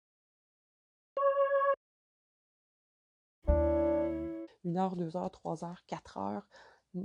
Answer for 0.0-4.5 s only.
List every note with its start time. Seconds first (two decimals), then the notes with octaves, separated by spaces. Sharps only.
1.17 C#5
3.48 D#2 D4 E4 C#5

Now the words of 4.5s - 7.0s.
une heure, deux heures, trois heures, quatre heures.